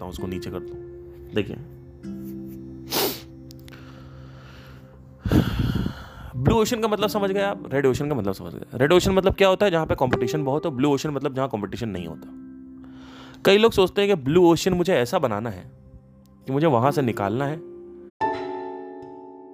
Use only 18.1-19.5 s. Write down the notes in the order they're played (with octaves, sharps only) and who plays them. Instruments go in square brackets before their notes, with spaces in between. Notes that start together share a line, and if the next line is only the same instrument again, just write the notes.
[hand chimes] C#4 F#4 A4 E5 G#5 [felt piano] A5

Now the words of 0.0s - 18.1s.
हूँ, उसको नीचे करता हूँ। देखिए। ब्लू ओशन का मतलब समझ गए आप? रेड ओशन का मतलब समझ गए। रेड ओशन मतलब क्या होता है? जहाँ पे कंपटीशन बहुत हो, ब्लू ओशन मतलब जहाँ कंपटीशन नहीं होता। कई लोग सोचते हैं कि ब्लू ओशन मुझे ऐसा बनाना है कि मुझे वहाँ से निकालना है